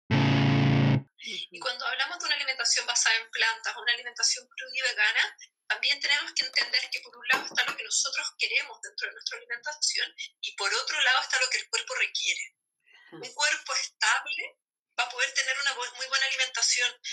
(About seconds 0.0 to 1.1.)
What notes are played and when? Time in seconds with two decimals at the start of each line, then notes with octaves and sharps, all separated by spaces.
0.11 A2 C#3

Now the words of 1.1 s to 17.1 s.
Y cuando hablamos de una alimentación basada en plantas, una alimentación cruda y vegana, también tenemos que entender que por un lado está lo que nosotros queremos dentro de nuestra alimentación y por otro lado está lo que el cuerpo requiere. Un cuerpo estable va a poder tener una muy buena alimentación,